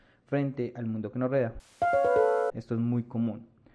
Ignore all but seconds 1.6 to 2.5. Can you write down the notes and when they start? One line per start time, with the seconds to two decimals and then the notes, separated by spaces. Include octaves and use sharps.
1.82 F5
1.93 C#5
2.05 B4
2.16 A4